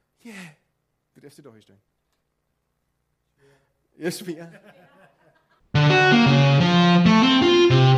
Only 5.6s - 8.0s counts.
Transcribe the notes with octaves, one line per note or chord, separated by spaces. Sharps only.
D3
F#4
A#3
C#3
F3
A3
C4
F4
C3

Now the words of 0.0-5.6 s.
Yeah. Du darfst dich da hinstellen. Ja, schwer.